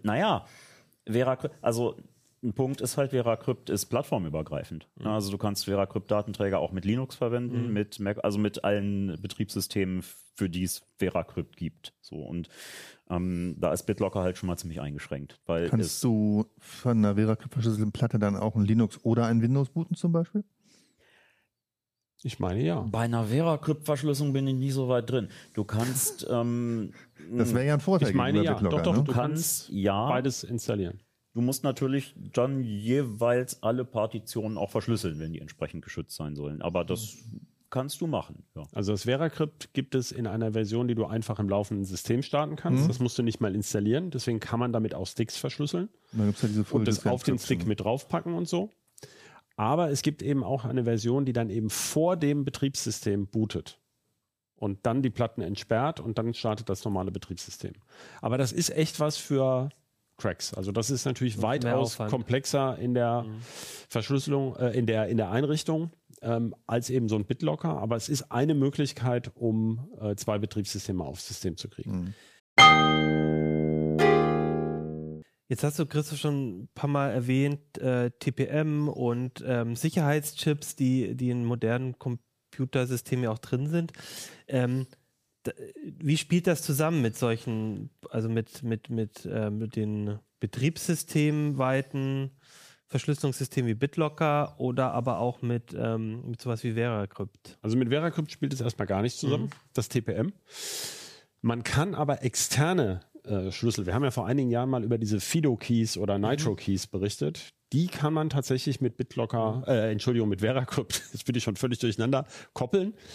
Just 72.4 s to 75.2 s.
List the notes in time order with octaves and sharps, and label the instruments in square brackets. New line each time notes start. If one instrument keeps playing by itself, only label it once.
[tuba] D#2 [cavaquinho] G5 D#6 [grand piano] C7 G7
[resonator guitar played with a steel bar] F4 G4 G#4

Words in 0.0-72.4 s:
Naja, Veracrypt, also ein Punkt ist halt, Veracrypt ist plattformübergreifend. Ja, Also du kannst Veracrypt-Datenträger auch mit Linux verwenden, mit Mac, also mit allen Betriebssystemen, für die es Veracrypt gibt. So und ähm, da ist BitLocker halt schon mal ziemlich eingeschränkt, weil Kannst du von einer Veracrypt verschlüsselten Platte dann auch ein Linux oder ein Windows booten zum Beispiel? Ich meine ja. Bei einer Veracrypt-Verschlüsselung bin ich nie so weit drin. Du kannst, ähm, Das wäre ja ein Vorteil Ich meine ja. BitLocker, Doch, doch, ne? du kannst, kannst ja, beides installieren. Du musst natürlich dann jeweils alle Partitionen auch verschlüsseln, wenn die entsprechend geschützt sein sollen. Aber das kannst du machen. Ja. Also das Veracrypt gibt es in einer Version, die du einfach im laufenden System starten kannst. Das musst du nicht mal installieren. Deswegen kann man damit auch Sticks verschlüsseln Da gibt's ja diese und das auf den Stick mit draufpacken und so. Aber es gibt eben auch eine Version, die dann eben vor dem Betriebssystem bootet und dann die Platten entsperrt und dann startet das normale Betriebssystem. Aber das ist echt was für Cracks. Also das ist natürlich weitaus komplexer in der Verschlüsselung, äh, in der in der Einrichtung ähm, als eben so ein BitLocker. Aber es ist eine Möglichkeit, um äh, zwei Betriebssysteme aufs System zu kriegen.